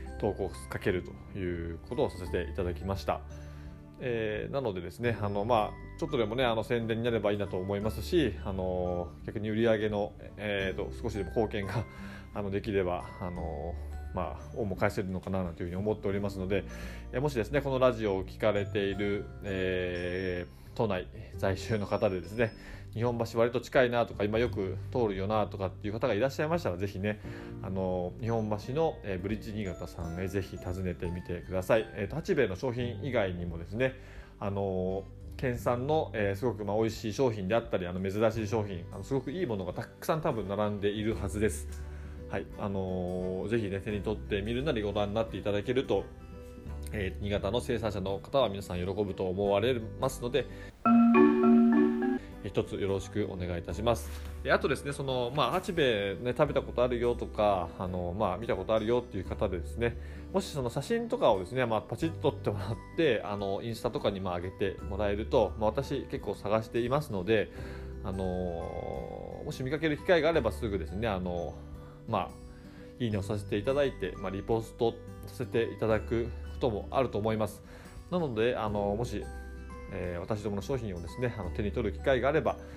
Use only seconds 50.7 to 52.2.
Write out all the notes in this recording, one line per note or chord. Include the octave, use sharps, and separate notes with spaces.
A#3
D4 F#4
A#3
D4 F#4
C4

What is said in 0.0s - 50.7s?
投稿をかけるということをさせていただきました。えー、なのでですねあの、まあ、ちょっとでもねあの宣伝になればいいなと思いますしあの逆に売り上げの、えーと、少しでも貢献があのできればあのまあ、恩も返せるのかなというふうに思っておりますので、えもしですねこのラジオを聞かれている、えー、都内在住の方でですね日本橋割と近いなとか今よく通るよなとかっていう方がいらっしゃいましたらぜひねあの日本橋の、え、ブリッジ新潟さんへぜひ訪ねてみてください、えーと、八兵衛の商品以外にもですねあの県産の、えー、すごくまあ美味しい商品であったりあの珍しい商品あのすごくいいものがたくさん多分並んでいるはずです。はいあのー、ぜひね手に取ってみるなりご覧になっていただけると、えー、新潟の生産者の方は皆さん喜ぶと思われますので